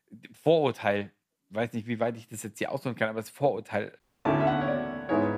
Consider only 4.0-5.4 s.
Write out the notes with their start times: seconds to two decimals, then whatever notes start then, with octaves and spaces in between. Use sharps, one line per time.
4.25 D2 D3 A3 C#4 E4 A5
4.40 E5
4.47 F#5
4.61 C#5
4.68 D5
5.09 G#2 G#3 B3 E4 C#5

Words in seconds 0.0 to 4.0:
Vorurteil. Weiß nicht, wie weit ich das jetzt hier ausdrücken kann, aber das Vorurteil.